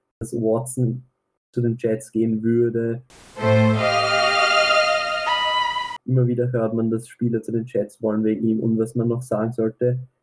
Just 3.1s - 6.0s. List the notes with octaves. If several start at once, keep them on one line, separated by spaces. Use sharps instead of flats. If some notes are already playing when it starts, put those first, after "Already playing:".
A2 A4 C5
G4 D#5 F5 F6
B5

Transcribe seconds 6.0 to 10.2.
Immer wieder hört man, dass Spieler zu den Jets wollen wegen ihm. Und was man noch sagen sollte,